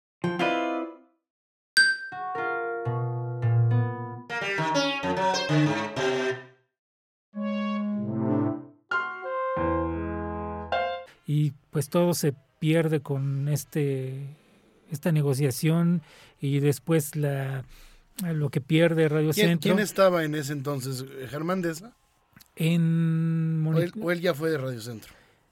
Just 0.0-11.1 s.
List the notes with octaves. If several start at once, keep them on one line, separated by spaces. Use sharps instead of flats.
F3 G5
C4 E4 F4 B4 D5 D#5
G6
F#4
F4 A#4
B2
A#2
B3
A#3
G3
D#3
C#4
F2
F#3
C5
D3
G#2
B2
G#3 C#5
A2 C3
D4
F#4 C6 F6
C5
E2
G#3
C5 F5